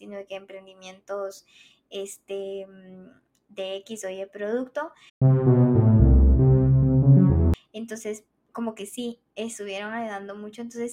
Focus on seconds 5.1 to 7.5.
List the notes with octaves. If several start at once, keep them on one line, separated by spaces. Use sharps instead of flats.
C3
B2
A2
C2
C3
C3
C#3
F#3
E2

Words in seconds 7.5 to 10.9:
Entonces, como que sí, estuvieron ayudando mucho. Entonces